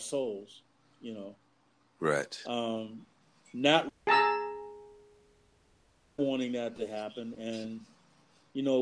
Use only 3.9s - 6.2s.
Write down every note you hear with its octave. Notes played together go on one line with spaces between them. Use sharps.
G#4 A5 A#5 E6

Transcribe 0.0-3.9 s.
souls, you know. Right. Um, not